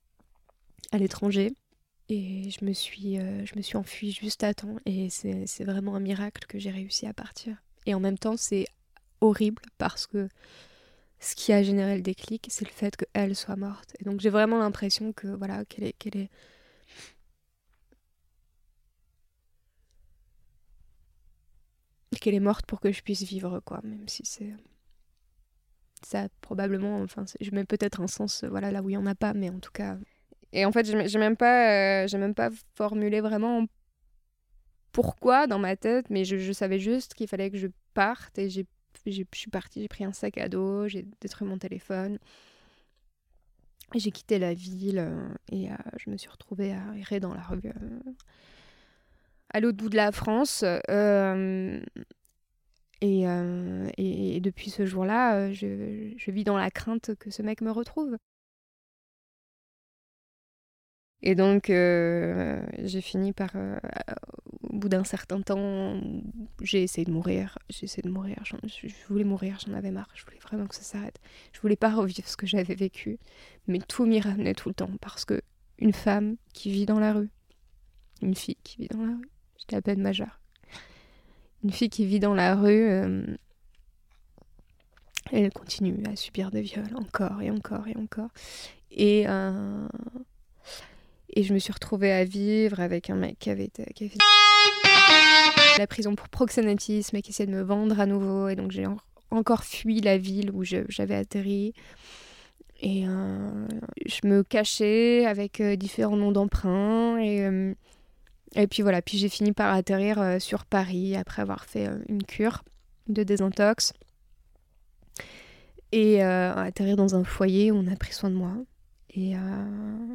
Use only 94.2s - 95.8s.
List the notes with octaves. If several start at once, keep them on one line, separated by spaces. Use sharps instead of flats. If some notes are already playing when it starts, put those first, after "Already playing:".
Already playing: G#4
G4
G4
D#4
D4